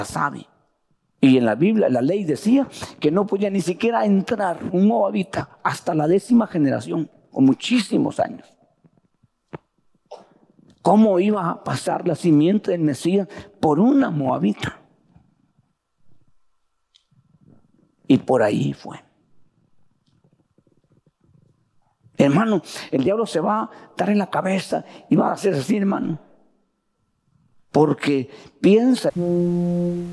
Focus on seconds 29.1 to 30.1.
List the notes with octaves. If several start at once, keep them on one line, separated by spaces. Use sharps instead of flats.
F3